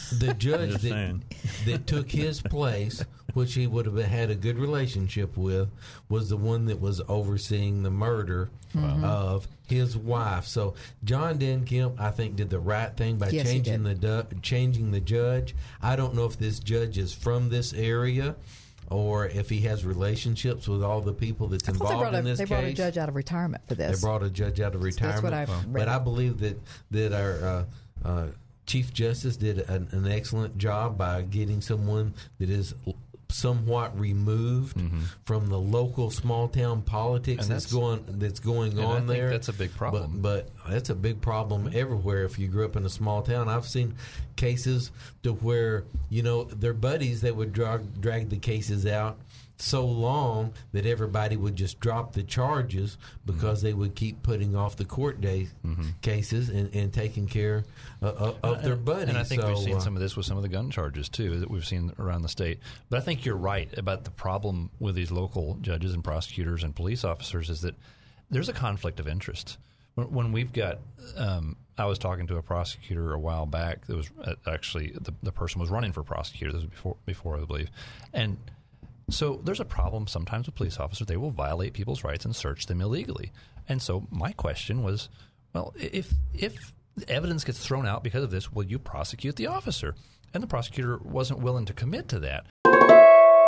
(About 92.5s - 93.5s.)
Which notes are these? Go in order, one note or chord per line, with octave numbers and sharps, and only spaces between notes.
C5
C#5
C#6
E5